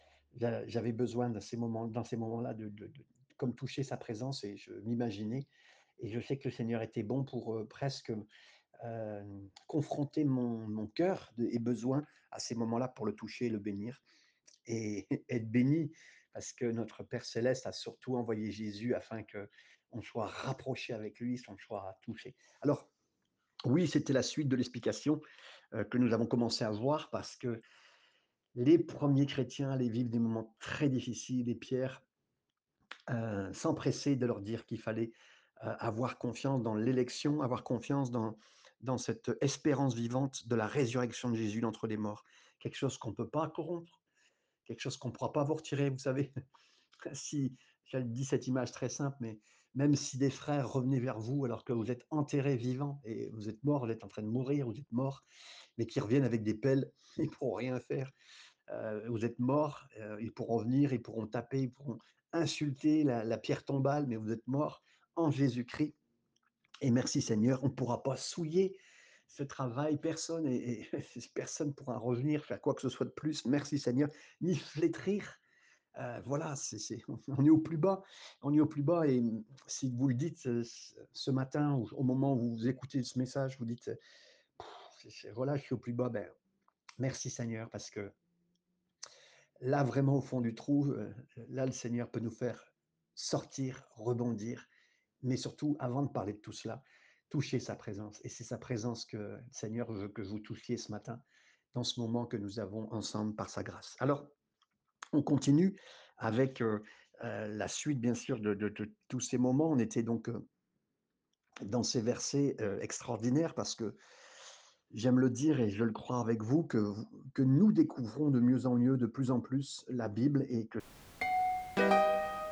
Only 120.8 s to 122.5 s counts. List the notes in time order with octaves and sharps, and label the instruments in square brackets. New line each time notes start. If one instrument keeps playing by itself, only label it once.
[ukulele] F#5 [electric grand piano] C7
[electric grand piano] G3 [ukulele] E4 B4 D#5
[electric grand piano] D#5 [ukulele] G5